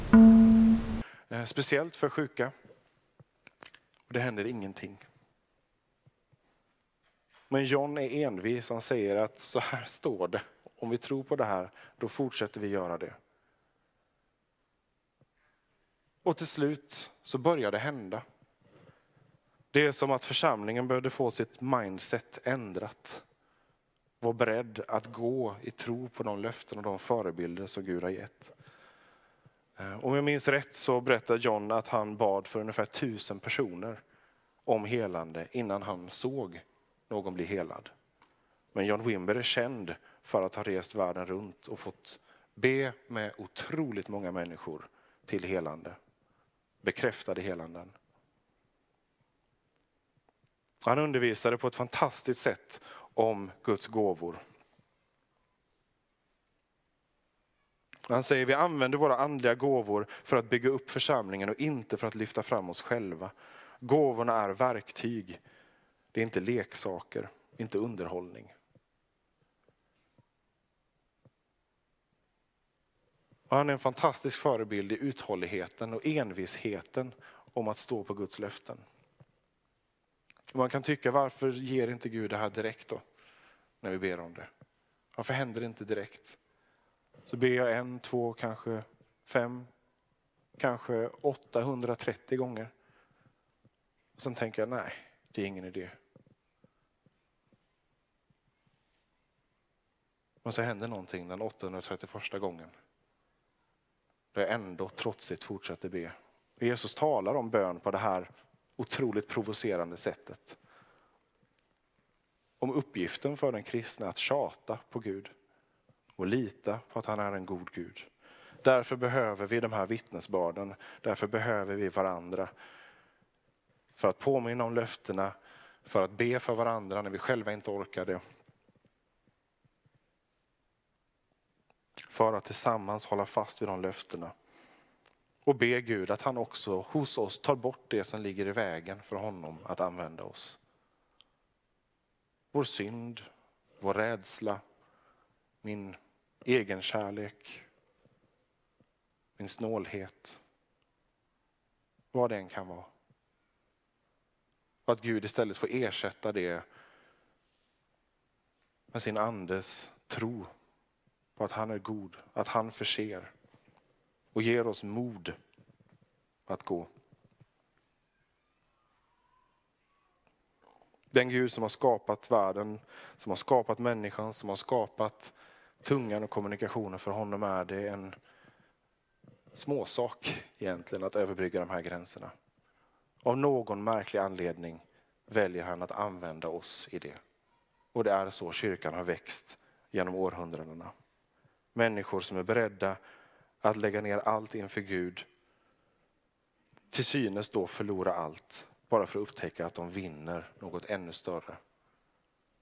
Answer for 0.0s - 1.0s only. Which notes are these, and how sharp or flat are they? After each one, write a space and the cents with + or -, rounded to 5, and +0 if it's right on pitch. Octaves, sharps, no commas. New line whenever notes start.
A3 +30